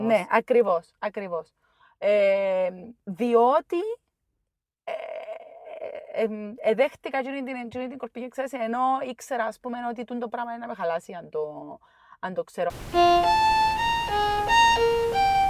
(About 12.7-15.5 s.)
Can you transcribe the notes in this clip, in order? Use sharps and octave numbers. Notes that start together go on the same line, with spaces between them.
F4
A5
A#5
G#4
A#5
A#4
G5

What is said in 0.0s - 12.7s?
Ναι, ακριβώς, ακριβώς. Ε, διότι ε, ε, ε, εδέχτηκα εκείνη την, εκείνη την κορπή, ξέρεις, ενώ ήξερα, ας πούμε, ότι τούτο το πράγμα είναι να με χαλάσει αν το, αν το ξέρω.